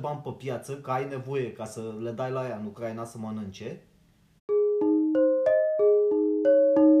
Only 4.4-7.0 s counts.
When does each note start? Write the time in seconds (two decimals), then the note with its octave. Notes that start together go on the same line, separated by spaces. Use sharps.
4.49 G#4
4.81 D#4
5.15 C5
5.46 D#5
5.79 G#4
6.11 D#4
6.45 C#5
6.77 D#4